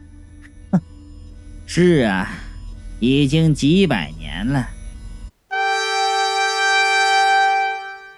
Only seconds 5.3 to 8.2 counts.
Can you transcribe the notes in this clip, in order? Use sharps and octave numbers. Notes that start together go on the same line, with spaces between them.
G4 A4 G5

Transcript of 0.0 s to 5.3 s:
是啊，已经几百年了。